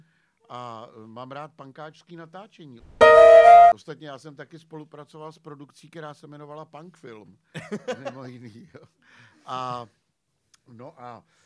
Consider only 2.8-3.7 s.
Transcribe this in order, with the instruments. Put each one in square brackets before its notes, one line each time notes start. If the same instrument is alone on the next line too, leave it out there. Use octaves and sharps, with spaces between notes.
[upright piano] A#4 D#5
[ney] E5
F5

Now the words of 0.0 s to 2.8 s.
A mám rád pankáčský natáčení.